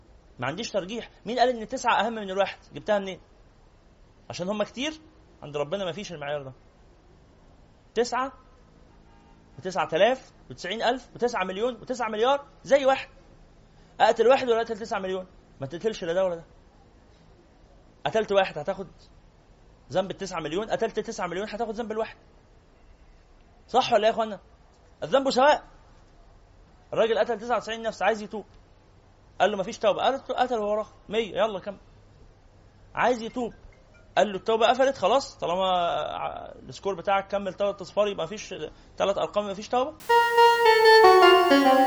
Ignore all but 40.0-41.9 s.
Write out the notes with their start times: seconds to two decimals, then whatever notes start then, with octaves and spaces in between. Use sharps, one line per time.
40.10 A#4
40.38 A#4
40.65 A4
40.85 A4
41.04 F#4
41.22 F4
41.51 C#4
41.65 C4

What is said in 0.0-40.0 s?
ما عنديش ترجيح. مين قال إن تسعة أهم من الواحد؟ جبتها منين؟ عشان هم كتير؟ عند ربنا ما فيش المعيار ده. تسعة وتسعة آلاف وتسعين ألف وتسعة مليون وتسعة مليار زي واحد. أقتل واحد ولا أقتل تسعة مليون؟ ما تقتلش لا ده ولا ده. قتلت واحد هتاخد ذنب التسعة مليون قتلت تسعة مليون هتاخد ذنب الواحد. صح ولا إيه يا إخوانا؟ الذنب سواء. الراجل قتل 99 نفس عايز يتوب. قال له مفيش توبة. قال قتل وراه 100 يلا كم عايز يتوب. قال له التوبة قفلت خلاص. طالما السكور بتاعك كمل ثلاث أصفار يبقى مفيش ثلاث أرقام مفيش توبة.